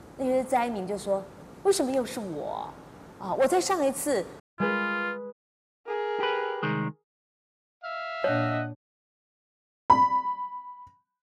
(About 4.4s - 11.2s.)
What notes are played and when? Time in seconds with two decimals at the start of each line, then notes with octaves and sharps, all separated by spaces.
4.59 G#3 F4 G#4 B4
5.87 G#4 A#4
6.20 G4 B4
6.63 C2 D#3 G#3
7.84 E5 F5
8.24 A#2 D4 C#5 D#5 F#5
9.90 B5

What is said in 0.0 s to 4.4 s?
那些灾民就说。为什么又是我？啊，我在上一次